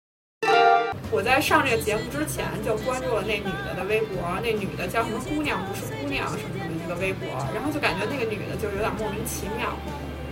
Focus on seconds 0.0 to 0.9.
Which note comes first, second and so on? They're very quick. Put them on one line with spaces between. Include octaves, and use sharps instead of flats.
A4 G4 G5 A#4 F5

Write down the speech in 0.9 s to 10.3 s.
我在上这个节目之前就关注了那女的的微博，那女的叫什么姑娘不是姑娘什么什么一个微博，然后就感觉那个女的就有点莫名其妙，